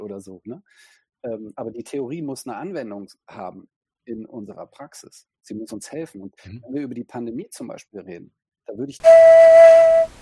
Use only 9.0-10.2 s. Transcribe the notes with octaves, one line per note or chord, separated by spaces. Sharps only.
E5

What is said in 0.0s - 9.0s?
oder so, ne? Ähm, aber die Theorie muss eine Anwendung haben in unserer Praxis. Sie muss uns helfen. Und mhm. wenn wir über die Pandemie zum Beispiel reden, da würde ich